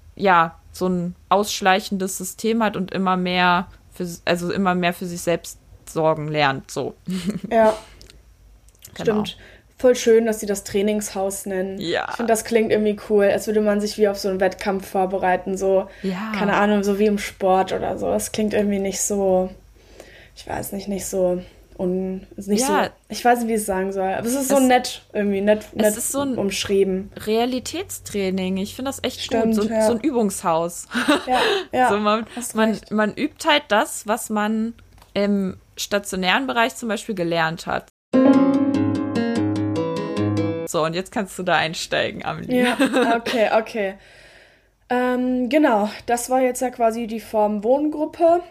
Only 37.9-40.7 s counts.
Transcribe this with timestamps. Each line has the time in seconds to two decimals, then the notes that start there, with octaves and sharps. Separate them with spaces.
38.13 A#3 C4
38.25 C#4
38.33 F3 C4
38.54 G#2
38.74 G#2
38.95 G#2
39.15 A#3
39.35 G#2
39.56 G#2
39.76 E3
39.96 G#3
40.17 G#2
40.37 E3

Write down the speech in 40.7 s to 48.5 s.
So, und jetzt kannst du da einsteigen, Amelie. Ja, okay, okay. Ähm, genau, das war jetzt ja quasi die Form Wohngruppe.